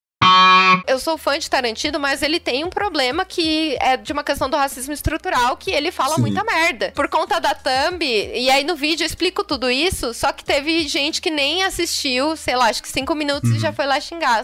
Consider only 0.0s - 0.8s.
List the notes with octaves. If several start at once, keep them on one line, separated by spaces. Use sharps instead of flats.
F#3